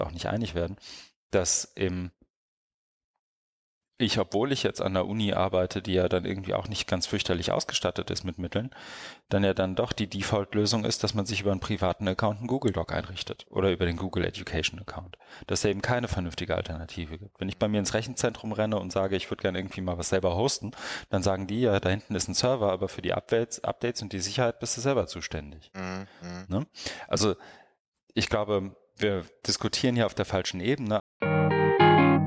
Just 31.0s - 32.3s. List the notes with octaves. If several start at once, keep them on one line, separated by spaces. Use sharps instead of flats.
G2 D#3 A#4 C#5
G4 A#4
G2 D#3 F4 G#4
C#4 F4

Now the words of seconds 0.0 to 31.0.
auch nicht einig werden, dass im ich, obwohl ich jetzt an der Uni arbeite, die ja dann irgendwie auch nicht ganz fürchterlich ausgestattet ist mit Mitteln, dann ja dann doch die Default-Lösung ist, dass man sich über einen privaten Account einen Google Doc einrichtet oder über den Google Education Account. Dass es eben keine vernünftige Alternative gibt. Wenn ich bei mir ins Rechenzentrum renne und sage, ich würde gerne irgendwie mal was selber hosten, dann sagen die ja, da hinten ist ein Server, aber für die Updates, Updates und die Sicherheit bist du selber zuständig. Mhm. Ne? Also ich glaube, wir diskutieren hier auf der falschen Ebene,